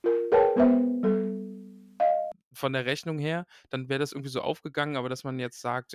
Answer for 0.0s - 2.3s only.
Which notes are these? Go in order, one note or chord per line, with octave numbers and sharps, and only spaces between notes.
F4 A#4
G#4 A#4 B4 C#5 G5 A5
G#3 B3 B4 C5 E5
G3 A4
D#5 F5